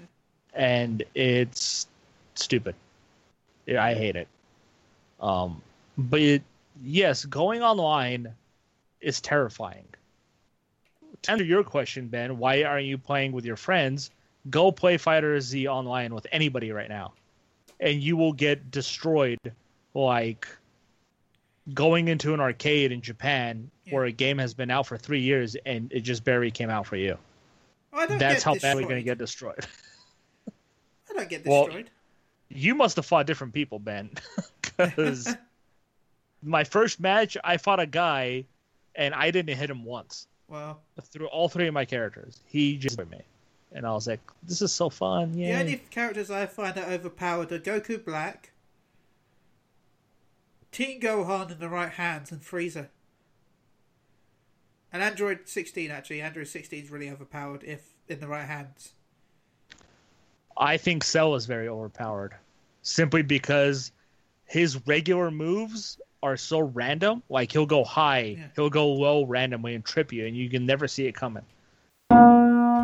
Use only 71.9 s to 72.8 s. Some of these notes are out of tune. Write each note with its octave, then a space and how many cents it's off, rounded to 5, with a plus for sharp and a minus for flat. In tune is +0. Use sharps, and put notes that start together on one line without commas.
A#3 +45